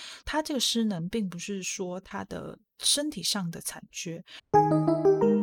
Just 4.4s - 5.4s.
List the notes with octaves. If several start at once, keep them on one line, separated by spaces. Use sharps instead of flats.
D#3 G#4 G#5
D#4 D#5
D#4 E4 E5
G4 G5
G#3 A#4 A#5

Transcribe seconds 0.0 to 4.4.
他这个失能，并不是说他的身体上的残缺，